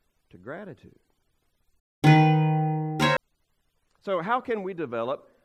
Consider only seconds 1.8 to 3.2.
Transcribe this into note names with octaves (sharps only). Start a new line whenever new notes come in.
D#3 B4
A#4 C5 C#5 E5